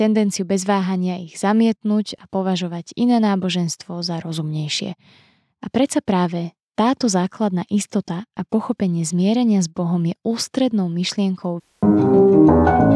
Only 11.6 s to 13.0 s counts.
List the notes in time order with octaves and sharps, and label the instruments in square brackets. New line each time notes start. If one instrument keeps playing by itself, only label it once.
[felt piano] G#2
C3
G3
D#3
E2
F#5
A1